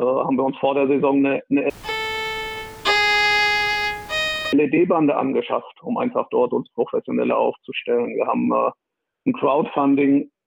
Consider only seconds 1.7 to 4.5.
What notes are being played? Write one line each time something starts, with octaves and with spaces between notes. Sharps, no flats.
A4
G#4
D#5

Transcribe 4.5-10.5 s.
LED-Bande angeschafft, um einfach dort uns professioneller aufzustellen. Wir haben äh, ein Crowdfunding